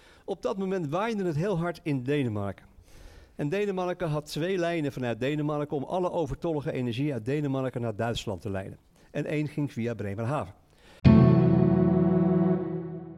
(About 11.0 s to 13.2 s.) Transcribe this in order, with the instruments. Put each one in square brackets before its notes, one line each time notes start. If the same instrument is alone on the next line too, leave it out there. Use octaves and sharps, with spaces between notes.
[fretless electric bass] F2 C3 A3 [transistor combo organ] E3 F#3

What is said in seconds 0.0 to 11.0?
Op dat moment waaide het heel hard in Denemarken. En Denemarken had twee lijnen vanuit Denemarken om alle overtollige energie uit Denemarken naar Duitsland te leiden. En één ging via Bremerhaven.